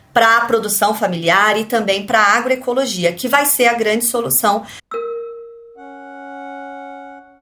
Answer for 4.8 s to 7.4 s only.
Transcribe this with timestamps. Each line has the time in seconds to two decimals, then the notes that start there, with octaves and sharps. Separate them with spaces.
4.91 A#4 E6
5.77 C#4 F#5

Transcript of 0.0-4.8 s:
para a produção familiar e também para a agroecologia, que vai ser a grande solução